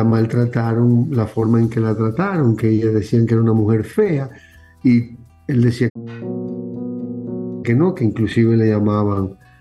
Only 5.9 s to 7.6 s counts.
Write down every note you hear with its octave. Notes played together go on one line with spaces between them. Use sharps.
A#2
F#3 B3
A#2
F#3 B3
A#2
F#3 B3